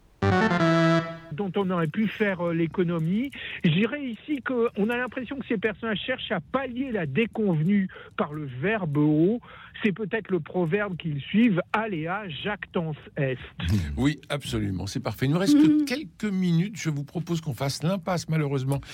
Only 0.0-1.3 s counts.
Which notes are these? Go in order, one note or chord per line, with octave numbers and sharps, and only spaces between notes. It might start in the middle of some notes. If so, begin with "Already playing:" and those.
G2
F#3
A3
F3
E3